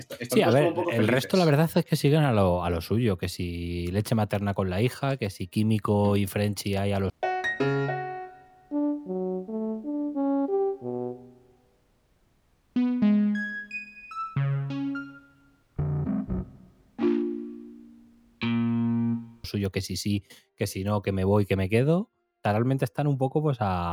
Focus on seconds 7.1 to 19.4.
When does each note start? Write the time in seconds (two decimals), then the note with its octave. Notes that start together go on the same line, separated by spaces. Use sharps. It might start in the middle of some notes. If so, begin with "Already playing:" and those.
7.23 F#4
7.44 A#6
7.60 C#3
7.88 F#4
8.72 D4
9.06 F#3
9.48 A3
9.84 D4
10.15 C#4
10.48 G4
10.82 B2
12.76 B3
13.02 G#3
13.35 G#6
13.71 D#7
14.11 E6
14.36 C#3
14.70 C#4
14.95 F6
15.79 F2 D3
16.06 F#3 G#3 C4
16.28 F#1 B1 F#3
16.99 A#3 D4 F4
18.43 A#2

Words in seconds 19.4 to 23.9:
suyo, que si sí, que si no, que me voy, que me quedo. Realmente están un poco pues a,